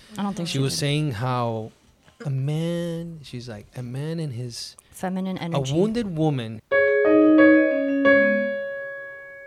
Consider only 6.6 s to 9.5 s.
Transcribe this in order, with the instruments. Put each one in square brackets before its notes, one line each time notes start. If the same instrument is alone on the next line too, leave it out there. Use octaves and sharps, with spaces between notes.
[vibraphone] G#4 [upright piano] C#5
[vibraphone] G#4
[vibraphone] D#4 [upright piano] D#5
[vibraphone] D#4
[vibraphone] B4 [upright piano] C#5
[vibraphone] D#5
C#4
C#4
[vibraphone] G#3 [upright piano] C#5
[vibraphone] B3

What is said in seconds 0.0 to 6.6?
I don't think she was did. saying how a man. She's like a man in his feminine energy. a wounded woman.